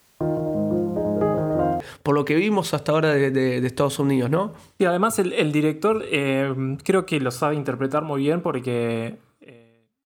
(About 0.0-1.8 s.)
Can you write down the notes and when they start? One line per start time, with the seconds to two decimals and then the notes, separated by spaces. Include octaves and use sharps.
0.21 D#3 F4
0.37 D#3
0.46 D#4
0.54 G#2
0.70 F3 F4
0.87 F3
0.96 D#4 G#4
1.05 G#2
1.17 A#4
1.21 D#3 D#4 G#4
1.34 D#3 G#4 C5
1.50 D#5
1.55 F2 C5 F5